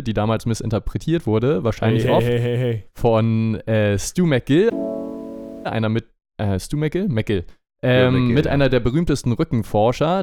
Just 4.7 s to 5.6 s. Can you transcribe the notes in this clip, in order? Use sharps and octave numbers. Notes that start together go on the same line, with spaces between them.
G3 A#3 C#4 E4 A4